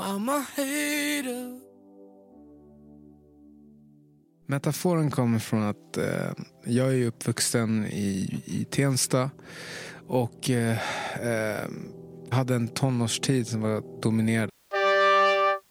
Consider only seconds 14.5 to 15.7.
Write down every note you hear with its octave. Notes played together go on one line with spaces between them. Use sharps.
G4 D5